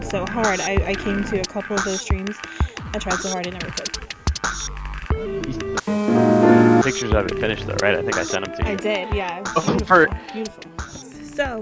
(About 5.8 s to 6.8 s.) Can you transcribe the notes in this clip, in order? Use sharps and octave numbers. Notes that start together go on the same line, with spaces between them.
G#3
A#2
D#4 F#4
G#3
D4 F4
A#2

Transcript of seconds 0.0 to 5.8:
so hard. I, I came to a couple of those streams. I tried so hard I never could. The